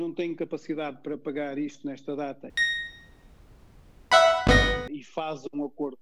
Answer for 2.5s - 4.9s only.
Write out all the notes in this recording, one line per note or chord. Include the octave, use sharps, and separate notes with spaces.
A#6
E5 F#5 B5
G1 B3 A#6